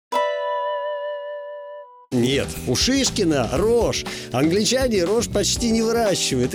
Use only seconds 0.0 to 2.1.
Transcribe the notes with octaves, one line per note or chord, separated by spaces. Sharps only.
B4 D5 E5 B5